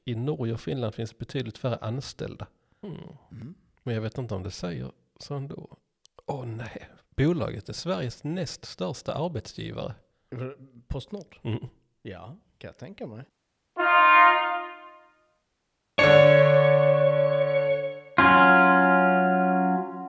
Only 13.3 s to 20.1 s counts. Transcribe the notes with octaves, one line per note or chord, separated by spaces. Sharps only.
D#4 F4
D3 D4 C#5
F#3 C#4 F4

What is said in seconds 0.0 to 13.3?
i Norge och Finland finns betydligt färre anställda. Mm. Mm. Men jag vet inte om det säger så ändå. Åh nej, bolaget är Sveriges näst största arbetsgivare. Postnord? Mm. Ja, kan jag tänka mig.